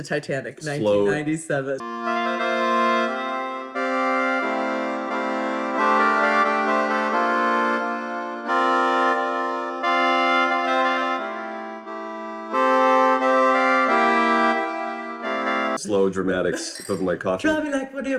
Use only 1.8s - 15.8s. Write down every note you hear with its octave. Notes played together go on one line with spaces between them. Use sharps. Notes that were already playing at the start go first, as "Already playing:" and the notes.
Already playing: A#3 F4
E5
F5
C5 E5
A#3 F4 C5 E5
C4 G4
C4 G4 D5 F5
A3 C4 E4 G4
A3 C4 E4 G4 D5 F5
A3 D4 G4 C5 E5
A#4 D5
E5
D5 F5
A3 D4 G4 E5 G5
C5 E5
A4 C5
A#3 D4 F4 A4 C5
A#3 D4 F4
C4 F4 A#4 D5
C4 F4
C4 F4 D5 F5
C4 F4 D5 F5
C5 E5
D5 F5
G5
D5 F5
A3 E4 G4
A3 E4 G4
C4 G4 A4 C5
C4 G4 C5 E5
D5 F5
A#3 E4 G4 E5 G5
A#3 E4 G4
A3 C4 E4 G4 D5 F5
D5 F5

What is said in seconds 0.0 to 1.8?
Titanic, Slow- 1997.